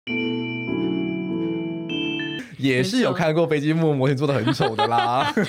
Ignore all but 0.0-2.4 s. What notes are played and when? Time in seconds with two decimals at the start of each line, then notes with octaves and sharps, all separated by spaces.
0.07 B2 A3 E4 D7 F#7
0.67 D3 F#3 C#4 E4
1.28 E3 A3 E4
1.89 D3 A3 E4 E7 G7
2.19 A6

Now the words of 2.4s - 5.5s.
也是有看过飞机木模型做的很丑的啦。